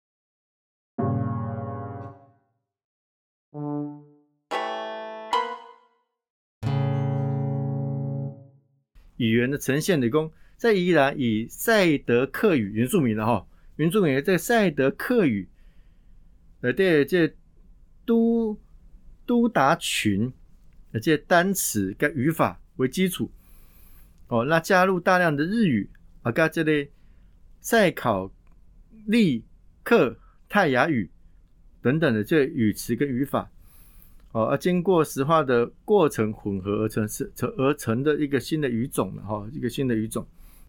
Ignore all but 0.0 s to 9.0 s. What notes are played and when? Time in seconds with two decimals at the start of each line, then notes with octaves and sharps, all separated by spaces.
0.98 G2 A#2 C#3
3.54 D3
4.51 E3 A3 G4 C#5
5.33 A#3 B3 B5 C6
6.63 A2 C#3